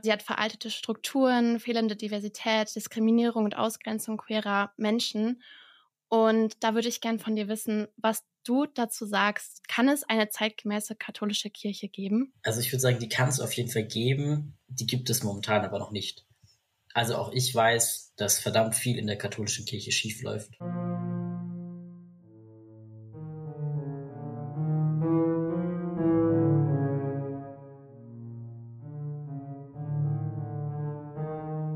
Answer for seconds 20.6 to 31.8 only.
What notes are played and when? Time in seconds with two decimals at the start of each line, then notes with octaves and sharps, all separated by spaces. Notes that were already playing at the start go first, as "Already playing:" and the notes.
Already playing: A#2 F3
22.19 A2
23.13 D#3
23.45 D3
23.76 C#3
24.07 A#2 D3
24.54 D#3
25.02 E3
25.49 F3
25.97 A2 E3
26.28 D3
26.60 C#3
27.86 A#2
28.80 D3
29.27 C#3
29.74 A2 D3
30.05 D#3
30.37 D3
30.69 D3
31.16 D#3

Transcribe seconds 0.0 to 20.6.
Sie hat veraltete Strukturen, fehlende Diversität, Diskriminierung und Ausgrenzung queerer Menschen. Und da würde ich gern von dir wissen, was du dazu sagst. Kann es eine zeitgemäße katholische Kirche geben? Also ich würde sagen, die kann es auf jeden Fall geben. Die gibt es momentan aber noch nicht. Also auch ich weiß, dass verdammt viel in der katholischen Kirche schiefläuft.